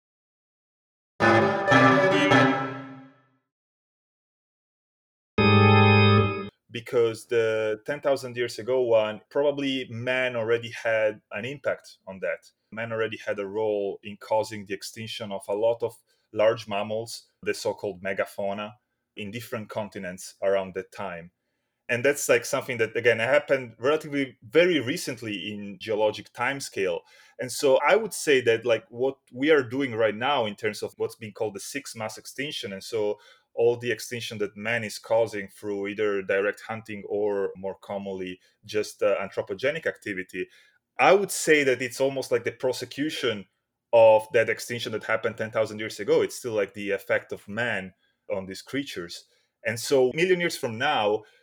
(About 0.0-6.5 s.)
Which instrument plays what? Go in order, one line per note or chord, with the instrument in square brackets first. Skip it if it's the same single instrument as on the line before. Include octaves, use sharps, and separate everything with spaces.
[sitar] G#2 G3
G3
B2 D5
F#3
G3 D4
B2
[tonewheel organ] G#2 G3 G#4 A4 D#6